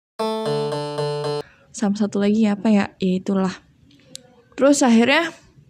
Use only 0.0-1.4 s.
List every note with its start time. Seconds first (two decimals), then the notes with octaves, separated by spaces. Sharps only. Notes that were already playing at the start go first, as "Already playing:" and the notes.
0.20 A3
0.46 D3
0.72 D3
0.98 D3
1.24 D3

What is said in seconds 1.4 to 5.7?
sama satu lagi apa ya? Ya itulah. Terus akhirnya